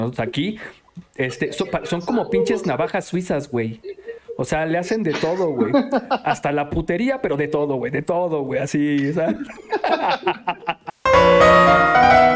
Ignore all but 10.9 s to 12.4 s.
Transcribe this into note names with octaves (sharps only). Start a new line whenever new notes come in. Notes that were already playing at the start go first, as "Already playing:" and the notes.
C5
A#1 B4 C#5
A#1 C#5 D#5
D#3 D#5 F5
B3 F#5
G5
E5 F#5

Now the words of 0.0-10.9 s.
nosotros aquí. Este, son, son como pinches navajas suizas, güey. O sea, le hacen de todo, güey. Hasta la putería, pero de todo, güey. De todo, güey. Así, o sea.